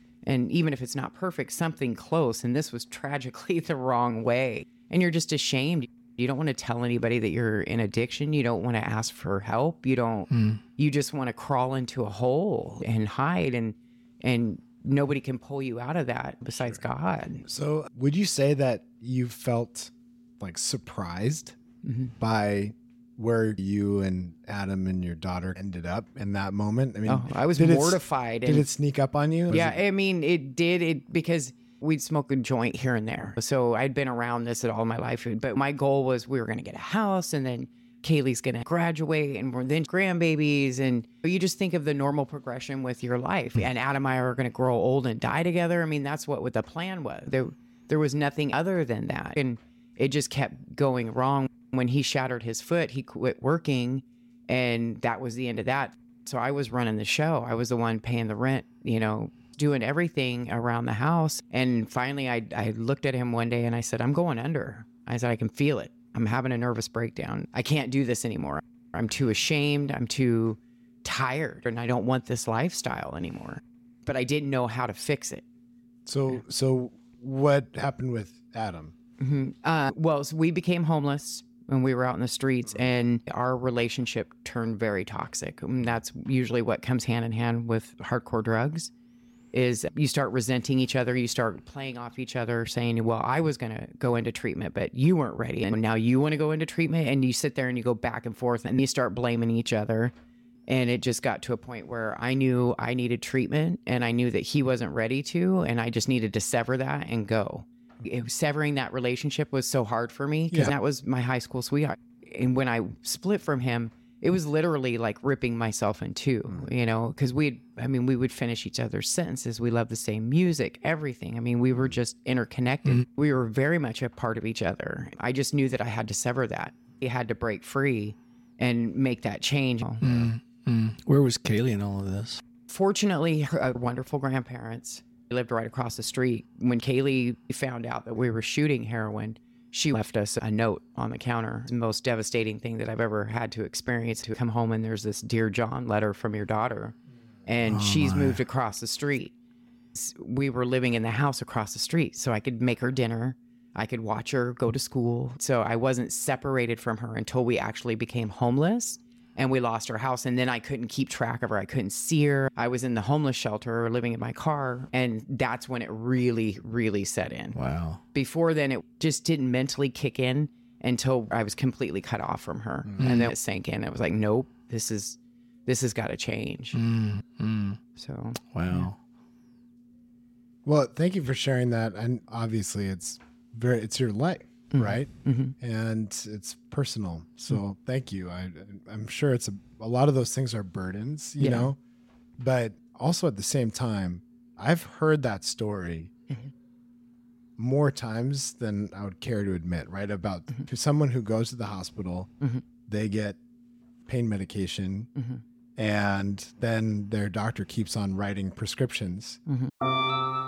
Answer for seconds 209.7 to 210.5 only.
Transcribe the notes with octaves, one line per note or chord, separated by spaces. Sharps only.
C3 D6
E6
E6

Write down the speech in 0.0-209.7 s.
And even if it's not perfect, something close. And this was tragically the wrong way. And you're just ashamed. You don't want to tell anybody that you're in addiction. You don't want to ask for help. You don't, Mm. you just want to crawl into a hole and hide and, and nobody can pull you out of that besides God. So would you say that you felt like surprised Mhm. by where you and Adam and your daughter ended up in that moment? I mean, Oh, I was did it- mortified. did it sneak up on you? Yeah, it- I mean, it did it because we'd smoke a joint here and there. So I'd been around this at all my life. But my goal was we were going to get a house and then Kaylee's going to graduate and we're then grandbabies. And you just think of the normal progression with your life. And Adam and I are going to grow old and die together. I mean, that's what, what the plan was. There, there was nothing other than that. And it just kept going wrong. When he shattered his foot, he quit working. And that was the end of that. So I was running the show. I was the one paying the rent, you know, doing everything around the house. And finally, I, I looked at him one day and I said, I'm going under. I said, I can feel it. I'm having a nervous breakdown. I can't do this anymore. I'm too ashamed. I'm too tired and I don't want this lifestyle anymore. But I didn't know how to fix it. So so what happened with Adam? hmm Uh, well, so we became homeless when we were out in the streets, mm-hmm. and our relationship turned very toxic. And that's usually what comes hand in hand with hardcore drugs. is you start resenting each other. You start playing off each other, saying, Well, I was going to go into treatment, but you weren't ready. And now you want to go into treatment. And you sit there and you go back and forth and you start blaming each other. And it just got to a point where I knew I needed treatment and I knew that he wasn't ready to. And I just needed to sever that and go. It, severing that relationship was so hard for me because Yeah. that was my high school sweetheart. And when I split from him, it was literally like ripping myself in two, mm. you know, because we'd, I mean, we would finish each other's sentences. We loved the same music, everything. I mean, we were just interconnected. Mm-hmm. We were very much a part of each other. I just knew that I had to sever that. I had to break free and make that change. Mm-hmm. Mm-hmm. Where was Kaylee in all of this? Fortunately, her uh, wonderful grandparents lived right across the street. When Kaylee found out that we were shooting heroin, she left us a note on the counter. The most devastating thing that I've ever had to experience to come home and there's this Dear John letter from your daughter, and oh, she's moved across the street. We were living in the house across the street, so I could make her dinner. I could watch her go to school. So I wasn't separated from her until we actually became homeless and we lost our house. And then I couldn't keep track of her. I couldn't see her. I was in the homeless shelter or living in my car. And that's when it really, really set in. Wow. Before then, it just didn't mentally kick in until I was completely cut off from her. Mm. And then it sank in. I was like, nope, this is, this has got to change. Mm-hmm. So Wow. Well, thank you for sharing that. And obviously, it's very it's your life, Mm-hmm. right? Mm-hmm. And it's personal. So mm-hmm. thank you. I I'm sure it's a, a lot of those things are burdens, you Yeah. know, but also at the same time, I've heard that story more times than I would care to admit. Right about to someone who goes to the hospital, they get pain medication. And then their doctor keeps on writing prescriptions